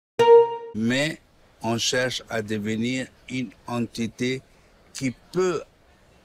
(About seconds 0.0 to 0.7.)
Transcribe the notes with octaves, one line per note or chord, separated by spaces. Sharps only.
A#4